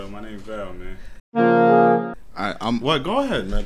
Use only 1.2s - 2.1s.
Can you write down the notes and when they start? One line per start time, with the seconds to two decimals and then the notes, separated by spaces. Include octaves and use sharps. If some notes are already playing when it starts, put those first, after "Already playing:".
1.35 C#3 F3 A#3
1.66 G#4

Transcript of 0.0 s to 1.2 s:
Though my name Val, man.